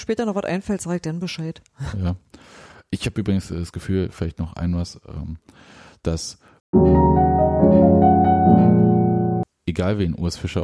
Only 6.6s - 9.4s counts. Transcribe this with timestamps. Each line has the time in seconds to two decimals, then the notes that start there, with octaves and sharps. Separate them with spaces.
6.73 D#2 C#3 F#3
6.95 A#5
7.16 F#5
7.38 D#5
7.59 F#2 F3 G#3 C#5
7.81 F5
8.02 F#5
8.24 F#5
8.45 A#2 F3 G#3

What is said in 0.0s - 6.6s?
später noch was einfällt, sag ich dann Bescheid. Ja. Ich habe übrigens das Gefühl, vielleicht noch ein was, ähm, dass